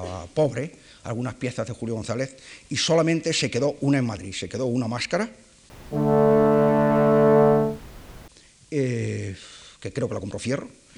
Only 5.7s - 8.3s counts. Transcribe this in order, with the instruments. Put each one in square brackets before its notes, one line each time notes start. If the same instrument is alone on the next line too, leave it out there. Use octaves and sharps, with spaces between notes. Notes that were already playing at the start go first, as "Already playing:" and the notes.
[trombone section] D3 A3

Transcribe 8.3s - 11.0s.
eh, que creo que la compró Fierro,